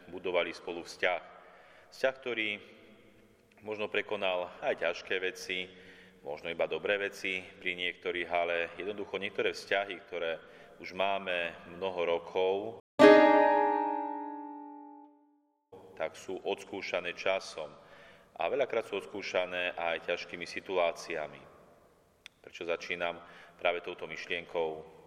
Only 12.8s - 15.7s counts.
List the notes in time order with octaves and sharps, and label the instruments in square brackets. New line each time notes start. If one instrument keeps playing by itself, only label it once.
[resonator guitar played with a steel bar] D4 D#4 G#4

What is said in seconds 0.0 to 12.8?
budovali spolu vzťah. Vzťah, ktorý možno prekonal aj ťažké veci, možno iba dobré veci pri niektorých, ale jednoducho niektoré vzťahy, ktoré už máme mnoho rokov,